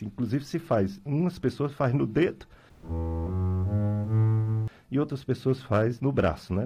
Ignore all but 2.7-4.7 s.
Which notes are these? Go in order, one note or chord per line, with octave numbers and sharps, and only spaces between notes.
E2
F#2
G#2
A2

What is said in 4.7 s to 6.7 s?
e outras pessoas faz no braço, né?